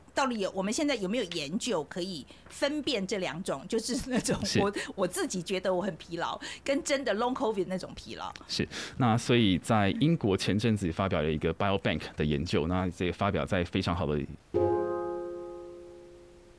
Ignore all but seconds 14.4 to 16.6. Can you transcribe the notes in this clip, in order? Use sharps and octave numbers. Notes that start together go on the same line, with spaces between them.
F4 G#4 C5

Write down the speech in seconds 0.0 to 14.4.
到底有我们现在有没有研究可以分辨这两种？就是那种我我自己觉得我很疲劳，跟真的 long covid 那种疲劳。是。那所以在英国前阵子发表了一个 biobank 的研究，那这个发表在非常好的